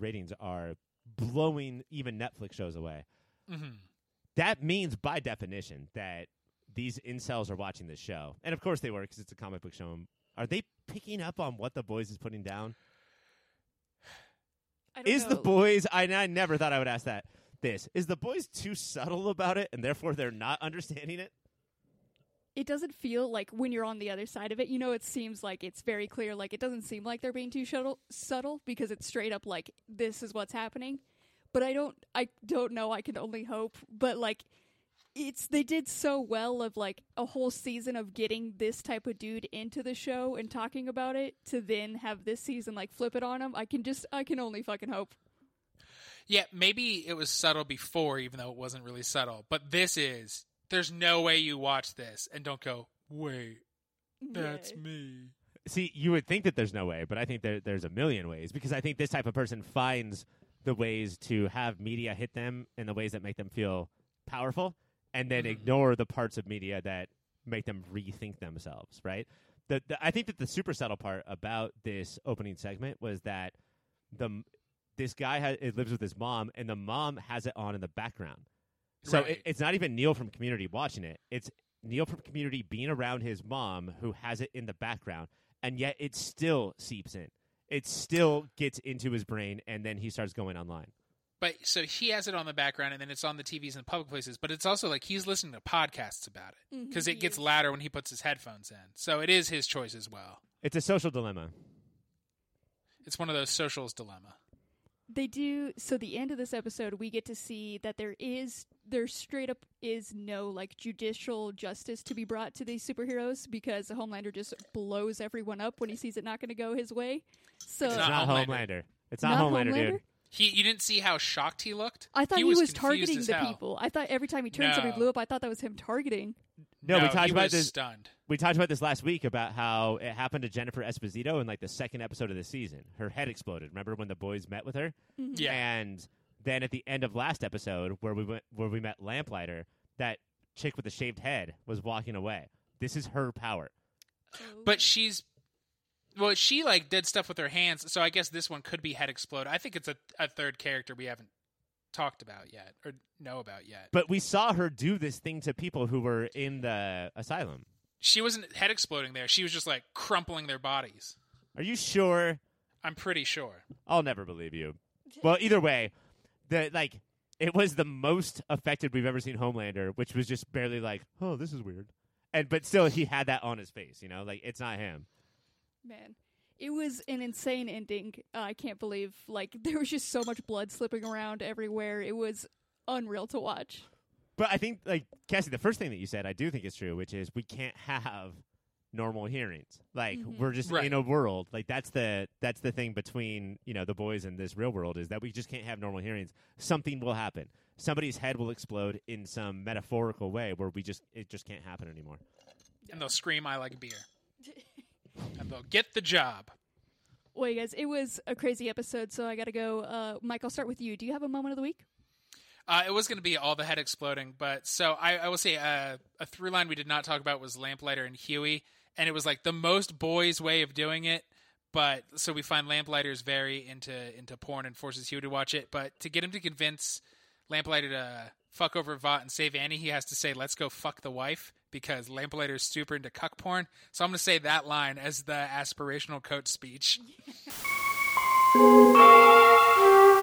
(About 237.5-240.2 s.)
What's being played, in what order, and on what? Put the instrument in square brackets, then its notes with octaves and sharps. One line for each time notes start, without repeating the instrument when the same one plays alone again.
[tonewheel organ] C#6
[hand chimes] C6
[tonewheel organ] B3 G#4 C5 [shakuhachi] G#5
[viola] A#4 F5 [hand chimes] C#6 [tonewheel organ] E6
[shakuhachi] G4